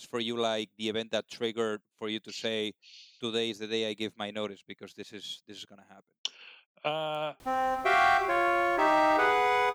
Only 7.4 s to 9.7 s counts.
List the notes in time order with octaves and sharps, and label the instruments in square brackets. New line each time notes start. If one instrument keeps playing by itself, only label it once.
[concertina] C4
F#4 G4 E5 F5 G5
F4 C#5
D#4 G4 E5
G#4 B4 F#5